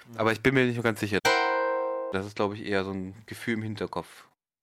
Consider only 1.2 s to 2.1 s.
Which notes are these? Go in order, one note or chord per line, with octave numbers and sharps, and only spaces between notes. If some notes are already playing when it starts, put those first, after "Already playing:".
E4 A#4 C5 F#5 G5